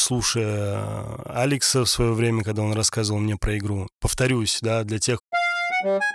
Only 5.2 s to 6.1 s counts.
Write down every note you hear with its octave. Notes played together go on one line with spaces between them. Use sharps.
F5
F#5
G3
G#5